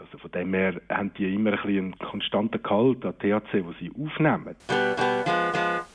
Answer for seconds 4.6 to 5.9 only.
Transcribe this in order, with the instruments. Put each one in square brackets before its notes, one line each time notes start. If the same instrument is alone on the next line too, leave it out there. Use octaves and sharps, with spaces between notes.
[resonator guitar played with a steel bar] B2 G3 B3
B2 G3 B3
F3 G#3 B3
F3 G#3 B3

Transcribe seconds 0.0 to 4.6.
Also von dem her haben die immer ein bisschen einen konstanten Gehalt an THC, wo sie aufnehmen.